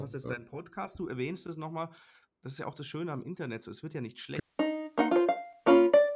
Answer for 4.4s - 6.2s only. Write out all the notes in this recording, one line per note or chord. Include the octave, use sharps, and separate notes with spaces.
D#4
A#3 D#4 F#5
F4 C5
F5
A#3 C#4 F4 B5
D5